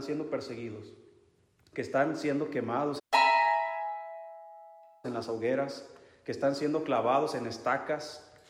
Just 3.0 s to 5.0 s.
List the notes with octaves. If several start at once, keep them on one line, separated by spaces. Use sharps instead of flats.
E5 G#5 A#5 B5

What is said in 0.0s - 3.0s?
siendo perseguidos, que están siendo quemados